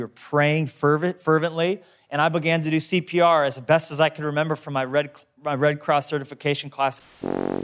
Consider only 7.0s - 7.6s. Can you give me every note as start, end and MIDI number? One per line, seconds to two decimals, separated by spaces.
7.22 7.60 30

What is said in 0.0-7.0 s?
were praying fervent, fervently. And I began to do CPR as best as I could remember from my Red, my Red Cross certification class